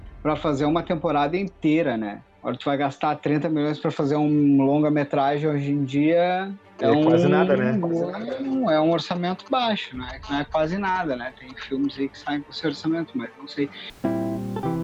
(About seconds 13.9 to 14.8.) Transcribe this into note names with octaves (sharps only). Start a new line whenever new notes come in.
A#2 G3 C4 E4
A4
C3 E3 G4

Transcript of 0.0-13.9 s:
pra fazer uma temporada inteira, né? Agora tu vai gastar 30 milhões pra fazer um longa-metragem hoje em dia. É quase nada, né? um- é um orçamento baixo, né? Não é quase nada, né? Tem filmes aí que saem com esse orçamento, mas não sei.